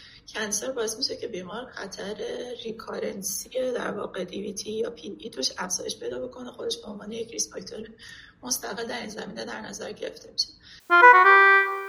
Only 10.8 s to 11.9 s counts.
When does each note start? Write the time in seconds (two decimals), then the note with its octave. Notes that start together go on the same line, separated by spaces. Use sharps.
10.91 F4
11.02 B4
11.13 F#4
11.25 G4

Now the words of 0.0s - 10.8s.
cancer باعث میشه که بیمار خطر recurrency در واقع DVT یا PE توش افزایش پیدا بکنه خودش به عنوان یک risk factor مستقل در این زمینه در نظر گرفته میشه.